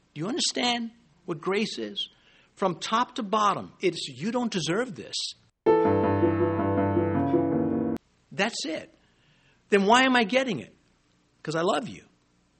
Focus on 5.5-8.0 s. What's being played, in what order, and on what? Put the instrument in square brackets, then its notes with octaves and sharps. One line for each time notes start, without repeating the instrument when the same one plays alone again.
[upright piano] E3 A4
G2
G2
E3
E3
G2
G2
E3
C#3
E3
D#2
D#2